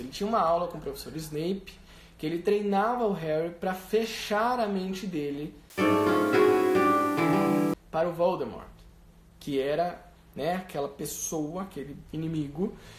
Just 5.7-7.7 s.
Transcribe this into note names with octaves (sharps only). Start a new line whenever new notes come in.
G#2 A3 A4 D5
C#4 F4
E4 F#4 G#4 E5
D4 G4
D3 E3 E4
G3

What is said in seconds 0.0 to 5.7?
Ele tinha uma aula com o professor Snape que ele treinava o Harry para fechar a mente dele